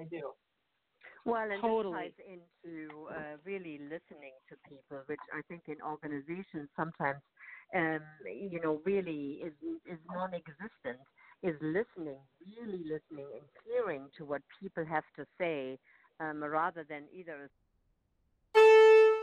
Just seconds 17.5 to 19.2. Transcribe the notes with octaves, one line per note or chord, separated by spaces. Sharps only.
A4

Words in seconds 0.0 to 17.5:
do. Well, and totally. this ties into uh, really listening to people, which I think in organizations sometimes um, you know, really is is non-existent. Is listening, really listening and hearing to what people have to say, um, rather than either